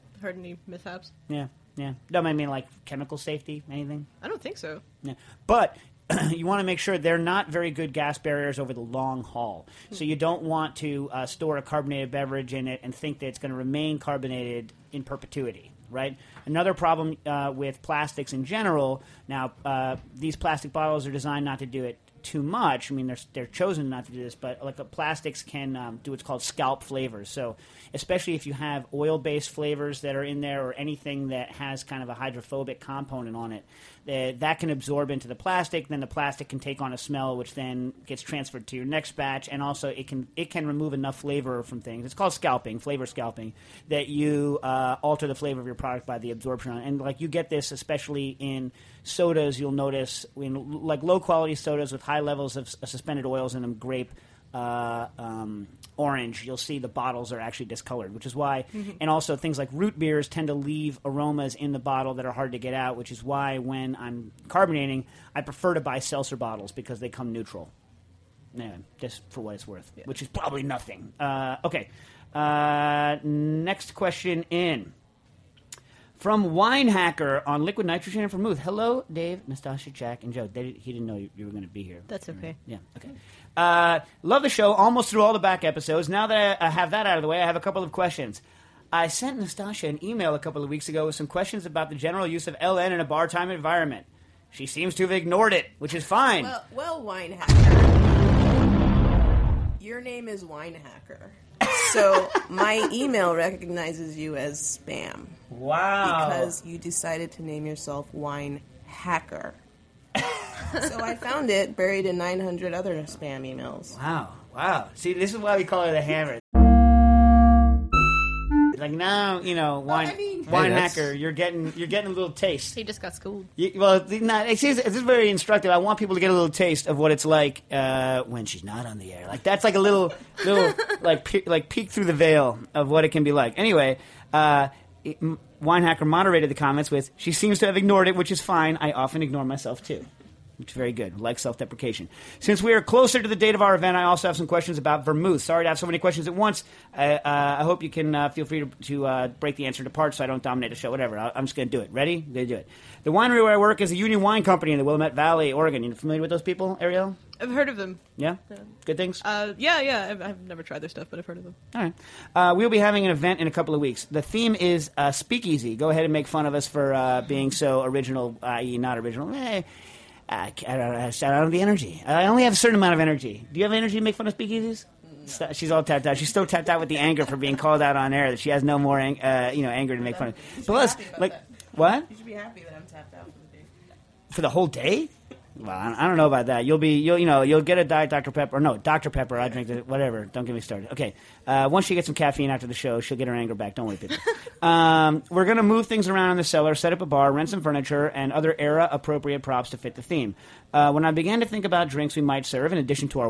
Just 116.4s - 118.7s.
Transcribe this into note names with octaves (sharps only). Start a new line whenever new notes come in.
C2 A#3
G#1 E6
D4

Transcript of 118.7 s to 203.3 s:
Like now, you know, wine, I mean- wine Hey, hacker. You're getting, you're getting a little taste. He just got schooled. You, well, the- not, it's, it's it's very instructive. I want people to get a little taste of what it's like uh, when she's not on the air. Like that's like a little, little like pe- like peek through the veil of what it can be like. Anyway, uh, it- M- Winehacker moderated the comments with, "She seems to have ignored it, which is fine. I often ignore myself too." Very good. Like self deprecation. Since we are closer to the date of our event, I also have some questions about vermouth. Sorry to have so many questions at once. Uh, uh, I hope you can uh, feel free to, to uh, break the answer into parts so I don't dominate the show. Whatever. I, I'm just going to do it. Ready? I'm going to do it. The winery where I work is a Union Wine Company in the Willamette Valley, Oregon. You familiar with those people, Arielle? I've heard of them. Yeah? Good things? Uh, yeah, yeah. I've, I've never tried their stuff, but I've heard of them. All right. Uh, we'll be having an event in a couple of weeks. The theme is uh, Speakeasy. Go ahead and make fun of us for uh, being so original, i.e., not original. Eh, I, I don't, I don't have the energy. I only have a certain amount of energy. Do you have energy to make fun of speakeasies? So- She's all tapped out. She's still tapped out with the anger for being called out on air. That she has no more, ang- uh, you know, anger to make fun of. Plus, happy about like, that. what You should be happy that I'm tapped out for the day. for the whole day? Well, I don't know about that. You'll be, you'll, you know, you'll get a diet Dr Pepper. Or no, Dr Pepper. I drink it. Whatever. Don't get me started. Okay. Uh, once she gets some caffeine after the show, she'll get her anger back. Don't worry, people. um, we're gonna move things around in the cellar, set up a bar, rent some furniture, and other era appropriate props to fit the theme. Uh, when I began to think about drinks we might serve in addition to our